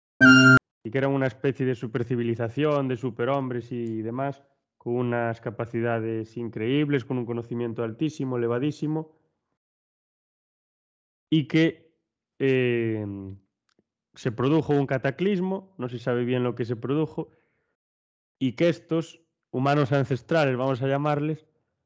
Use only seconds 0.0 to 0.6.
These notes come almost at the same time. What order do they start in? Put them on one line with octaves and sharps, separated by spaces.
C3 G6 F6